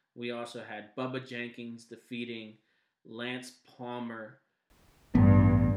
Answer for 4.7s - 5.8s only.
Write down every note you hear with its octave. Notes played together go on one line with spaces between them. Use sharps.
A1 G2 B3